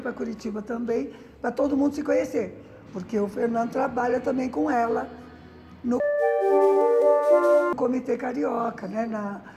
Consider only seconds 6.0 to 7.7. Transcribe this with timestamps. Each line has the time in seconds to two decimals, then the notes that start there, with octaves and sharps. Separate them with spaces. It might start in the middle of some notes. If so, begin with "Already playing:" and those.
Already playing: D5
6.19 A#4 G5
6.40 G4
6.47 D4
6.61 G4
6.75 D4
6.81 A#4
7.01 D4 D5
7.22 D5
7.29 F4
7.43 D5
7.56 F4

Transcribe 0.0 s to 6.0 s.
para Curitiba também, para todo mundo se conhecer. Porque o Fernando trabalha também com ela no